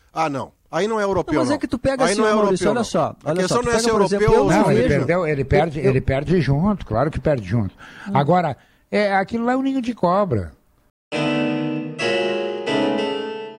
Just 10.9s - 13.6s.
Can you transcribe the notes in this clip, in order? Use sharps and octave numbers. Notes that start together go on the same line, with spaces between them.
D3 D#3 A3 B3
F#3 G#3 A#3 F4 C#5 E5
G#2 C#3 A3 B3
A3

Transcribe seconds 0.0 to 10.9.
Ah, não. Aí não é europeu. Não, mas é que tu pega assim, não é Maurício, europeu, olha não. só, A olha questão só, não é ser exemplo, europeu eu ou não Não, ele perdeu, ele perde, eu- ele perde junto, claro que perde junto. Agora, é, aquilo lá é um ninho de cobra.